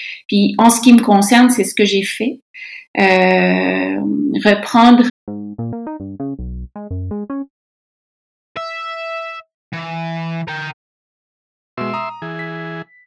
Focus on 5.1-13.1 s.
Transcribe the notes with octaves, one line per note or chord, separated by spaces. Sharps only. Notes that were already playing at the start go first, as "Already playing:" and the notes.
G#2
A#2
A#3
D#4
G2
C#3
B1
G#3
F#2
G#3
C#4
E5
E3
A#4 G5
B2 G#3 E5 C6
A#5 D#6
E3 G#4
B6